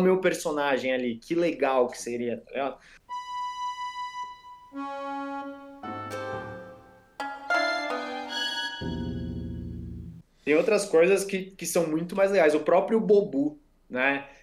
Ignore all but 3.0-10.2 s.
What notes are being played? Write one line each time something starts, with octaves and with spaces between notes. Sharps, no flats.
B5
C#4
G#2 C4 F#4 A4 F#5
G4 A4 C5 G5 C#7
D1
C#4
D4 E4 F5 A6 C7
B3 G5 G#5
A#5 F#6 G#6
A#1 E2 C3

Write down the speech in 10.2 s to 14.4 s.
Tem outras coisas que, que são muito mais legais. O próprio Bobu, né?